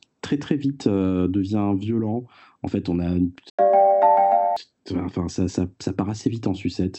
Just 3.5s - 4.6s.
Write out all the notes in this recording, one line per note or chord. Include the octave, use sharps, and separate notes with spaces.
G4 D5 F5
G5
F5 A5
G5
F5